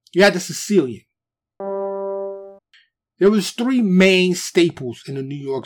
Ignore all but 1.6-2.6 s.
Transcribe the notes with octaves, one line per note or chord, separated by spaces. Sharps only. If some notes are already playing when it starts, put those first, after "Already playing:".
Already playing: G3